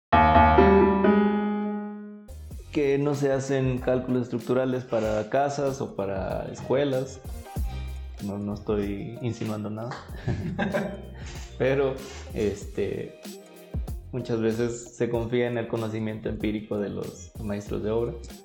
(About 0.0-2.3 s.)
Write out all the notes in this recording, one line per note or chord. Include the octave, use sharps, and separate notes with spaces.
D#2
D#2
G3
G3
G#3